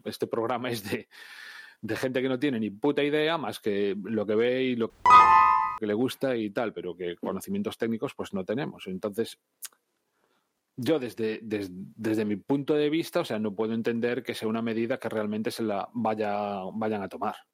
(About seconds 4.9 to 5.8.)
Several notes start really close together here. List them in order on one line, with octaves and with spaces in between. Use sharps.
B5 D#6 C6 A5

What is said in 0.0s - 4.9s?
Este programa es de de gente que no tiene ni puta idea más que lo que ve y lo